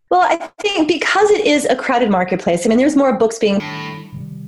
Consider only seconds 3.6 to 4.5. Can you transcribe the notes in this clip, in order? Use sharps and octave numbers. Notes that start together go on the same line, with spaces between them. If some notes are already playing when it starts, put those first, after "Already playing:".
Already playing: A2 D#3 G3 D4
C3 D#3 G3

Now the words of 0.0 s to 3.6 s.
Well, I think because it is a crowded marketplace, I mean, there's more books being